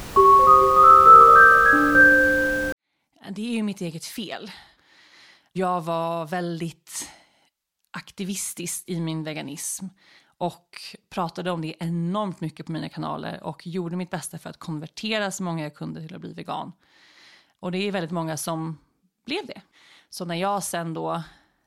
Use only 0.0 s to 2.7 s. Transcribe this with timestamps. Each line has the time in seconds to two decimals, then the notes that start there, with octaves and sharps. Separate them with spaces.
0.16 G4 C#6
0.39 C5
0.47 D#6
0.61 G4
0.76 D#6
0.83 C5 E6
0.90 D#6
1.06 A#4 E6
1.13 D#6
1.21 D6
1.28 D5 D#6
1.36 G6
1.51 D5
1.66 G#6
1.73 D4
1.95 C5 G6